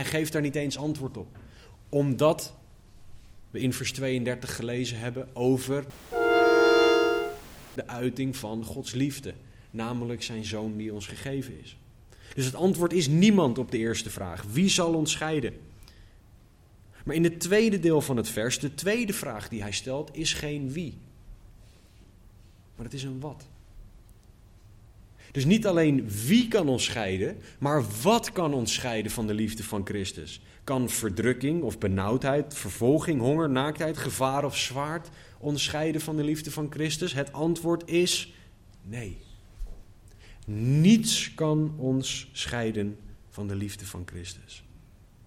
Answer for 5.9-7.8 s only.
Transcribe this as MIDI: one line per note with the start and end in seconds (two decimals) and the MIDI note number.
6.14 7.28 64
6.14 7.28 65
6.14 7.39 68
6.14 7.28 70
6.14 7.39 77